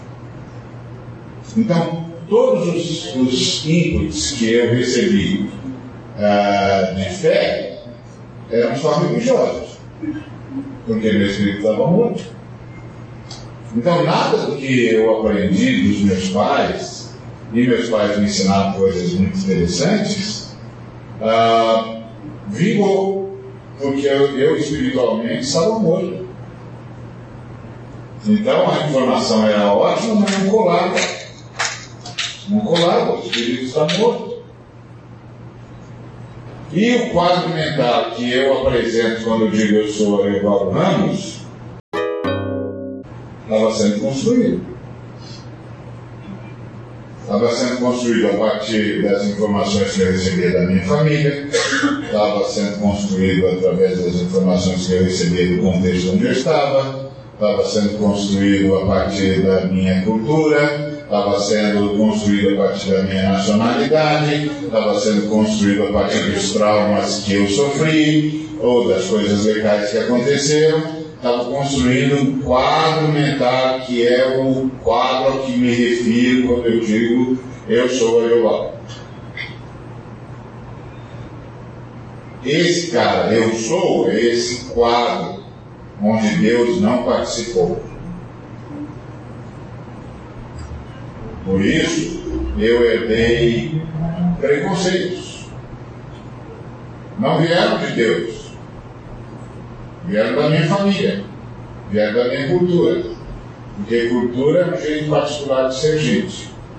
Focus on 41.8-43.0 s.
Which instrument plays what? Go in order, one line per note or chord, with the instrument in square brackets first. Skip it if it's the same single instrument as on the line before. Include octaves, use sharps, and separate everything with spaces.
[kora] E4 D5 D#5 [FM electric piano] G#4 B4
[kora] G2 [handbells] C4 C#5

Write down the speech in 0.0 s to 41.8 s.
Então, todos os, os inputs que eu recebi uh, de fé eram só religiosos, porque meu espírito estava morto. Então, nada do que eu aprendi dos meus pais, e meus pais me ensinaram coisas muito interessantes, vingou, porque eu, eu espiritualmente estava morto. Então a informação era ótima, mas não colava. Não colava, o espírito está morto. E o quadro mental que eu apresento quando eu digo eu sou Arevaldo Ramos,